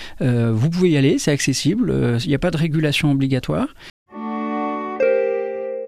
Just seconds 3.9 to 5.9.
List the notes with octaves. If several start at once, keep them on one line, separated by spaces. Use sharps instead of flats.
A3 D4 F#4
G4 A#4 C5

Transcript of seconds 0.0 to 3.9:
Euh, vous pouvez y aller, c'est accessible, euh, il n'y a pas de régulation obligatoire.